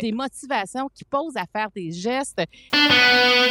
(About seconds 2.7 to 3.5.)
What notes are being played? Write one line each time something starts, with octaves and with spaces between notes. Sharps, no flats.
D4
B3